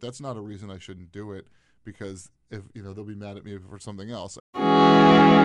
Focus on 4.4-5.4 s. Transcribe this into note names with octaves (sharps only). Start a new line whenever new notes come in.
E3 G#3 C#4 F#4 G#4